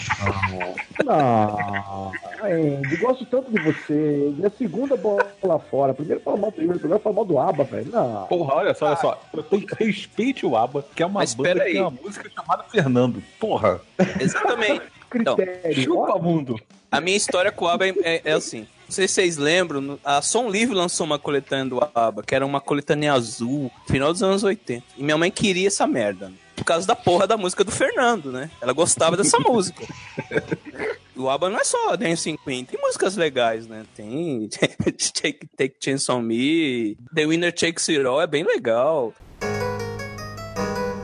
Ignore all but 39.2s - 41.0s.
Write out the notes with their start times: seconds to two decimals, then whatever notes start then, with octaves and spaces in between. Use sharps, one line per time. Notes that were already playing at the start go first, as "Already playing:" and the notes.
39.42 G#2 D#3 G#3 C#5
39.54 C#5
39.60 B4
39.80 A#4
39.99 C#5
40.18 D#5
40.38 E5
40.56 G2 D#3 G#3 D#5
40.76 B4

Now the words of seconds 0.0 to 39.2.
Não, Andy, gosto tanto de você. E a segunda bola lá fora. Primeiro fala mal do primeiro, agora fala mal do Aba, velho. Não. Porra, olha só, olha só. Respeite o ABBA, que é uma Mas banda que tem aí. uma música chamada Fernando. Porra, Exatamente. Critério. chupa mundo. A minha história com o ABBA é, é- é assim. Não sei se vocês lembram, a Som Livre lançou uma coletânea do ABBA, que era uma coletânea azul, final dos anos 80. E minha mãe queria essa merda. né? Por causa da porra da música do Fernando, né? Ela gostava dessa música. O ABBA não é só Dancing Queen, tem músicas legais, né? Tem Take, Take Chance on Me, The Winner Takes It All, é bem legal.